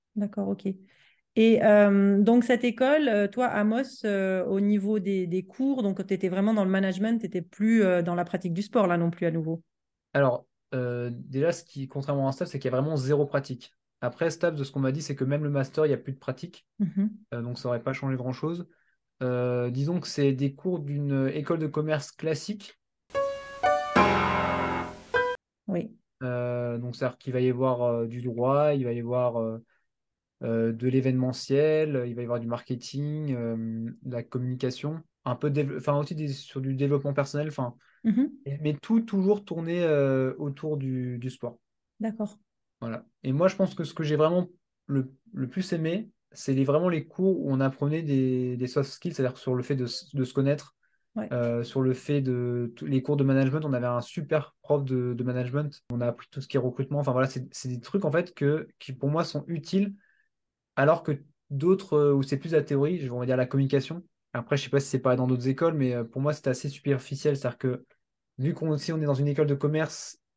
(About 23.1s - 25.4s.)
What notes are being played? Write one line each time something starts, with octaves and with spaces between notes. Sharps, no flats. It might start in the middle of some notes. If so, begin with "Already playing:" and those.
C#5
D5 F#5
F1 C2 F2 G#4 C6 D7
B4 G6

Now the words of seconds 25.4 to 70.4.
Oui. donc, c'est-à-dire qu'il va y avoir du droit, il va y avoir de l'événementiel, il va y avoir du marketing, euh, de la communication, un peu enfin aussi des, sur du développement personnel, enfin, Mhm. mais tout toujours tourné euh, autour du, du sport. D'accord. Voilà. Et moi, je pense que ce que j'ai vraiment le, le plus aimé, c'est les, vraiment les cours où on apprenait des, des soft skills, c'est-à-dire sur le fait de, de se connaître, Ouais. euh, sur le fait de les cours de management. On avait un super prof de, de management. On a appris tout ce qui est recrutement. Enfin voilà, c'est c'est des trucs en fait que, qui pour moi sont utiles, alors que d'autres euh, où c'est plus la théorie, je vais dire la communication. Après, je sais pas si c'est pareil dans d'autres écoles, mais euh, pour moi, c'était assez superficiel. C'est-à-dire que vu qu'on si on est dans une école de commerce